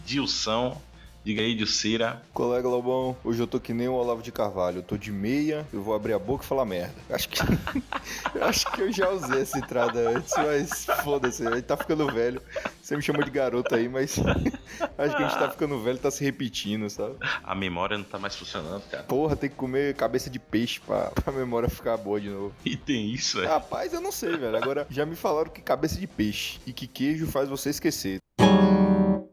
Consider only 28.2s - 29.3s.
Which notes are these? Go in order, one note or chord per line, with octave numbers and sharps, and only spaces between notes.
D#2 F#3 G3 G#4 C#5 G#5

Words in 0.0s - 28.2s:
Dilson. Diga aí, Dilcira. Colega Lobão, hoje eu tô que nem o Olavo de Carvalho. Eu tô de meia, eu vou abrir a boca e falar merda. Acho que, acho que eu já usei essa entrada antes, mas foda-se, gente tá ficando velho. Você me chamou de garoto aí, mas acho que a gente tá ficando velho, tá se repetindo, sabe? A memória não tá mais funcionando, cara. Porra, tem que comer cabeça de peixe pra, pra memória ficar boa de novo. E tem isso, é? Rapaz, eu não sei, velho. Agora, já me falaram que cabeça de peixe e que queijo faz você esquecer.